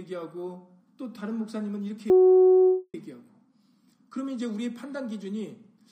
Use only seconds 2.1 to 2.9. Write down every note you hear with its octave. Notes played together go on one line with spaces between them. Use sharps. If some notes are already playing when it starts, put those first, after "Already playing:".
Already playing: F#4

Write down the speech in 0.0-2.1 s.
얘기하고 또 다른 목사님은 이렇게